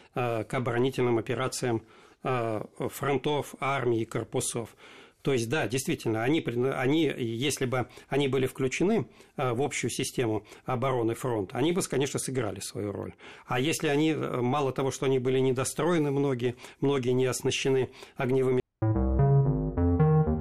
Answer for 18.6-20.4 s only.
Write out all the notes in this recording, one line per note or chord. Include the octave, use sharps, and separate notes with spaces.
A2
C2
C#3
G#1
F2
D#3
D#2